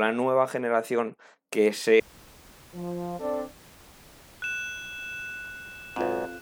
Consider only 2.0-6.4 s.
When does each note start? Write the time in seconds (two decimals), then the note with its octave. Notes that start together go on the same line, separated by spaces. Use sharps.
2.74 F3
3.20 C4 D4 A4 D5
4.42 F#6 E7
5.96 B1 G#2 C4 F4 A4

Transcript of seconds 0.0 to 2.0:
la nueva generación que se